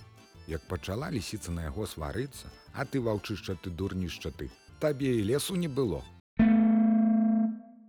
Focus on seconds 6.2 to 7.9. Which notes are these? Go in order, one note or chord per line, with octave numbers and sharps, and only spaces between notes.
A3 B3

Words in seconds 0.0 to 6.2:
Як пачала лісіца на яго сварыцца, а ты ваўчышча ты дурнішча ты, табе і лесу не было.